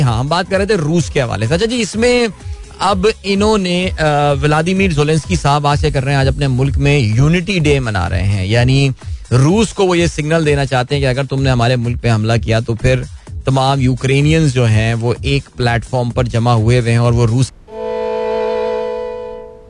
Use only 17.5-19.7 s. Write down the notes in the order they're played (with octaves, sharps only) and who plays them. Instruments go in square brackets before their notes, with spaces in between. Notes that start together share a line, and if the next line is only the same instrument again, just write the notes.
[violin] A3 B4